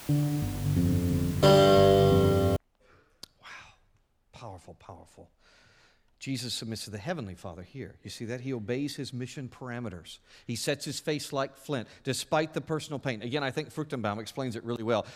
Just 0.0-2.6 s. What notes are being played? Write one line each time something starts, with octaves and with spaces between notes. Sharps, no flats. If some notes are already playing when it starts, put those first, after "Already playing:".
D3
G1
F2
G1
G2 D3 G3
G1
F2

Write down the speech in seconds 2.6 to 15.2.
Wow. Powerful, powerful. Jesus submits to the Heavenly Father here. You see that? He obeys his mission parameters. He sets his face like flint, despite the personal pain. Again, I think Fruchtenbaum explains it really well.